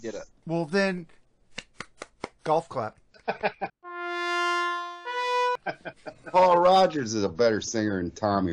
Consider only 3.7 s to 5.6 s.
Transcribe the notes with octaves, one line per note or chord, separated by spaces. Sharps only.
F4
B4